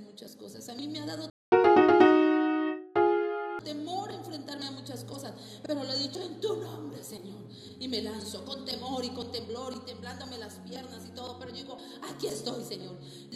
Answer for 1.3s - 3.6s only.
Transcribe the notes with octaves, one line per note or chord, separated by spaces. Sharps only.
F#4 A#4
F4 G#4
D#4 F#4
F4 G#4
D#4 F#4
F4 G#4